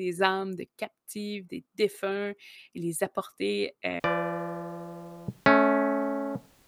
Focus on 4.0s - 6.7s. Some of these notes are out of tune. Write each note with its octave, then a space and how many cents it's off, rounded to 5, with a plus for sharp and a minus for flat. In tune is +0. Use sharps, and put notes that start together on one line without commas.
F3 -35 B4 +20 D5 +0
A3 -20 C#4 +0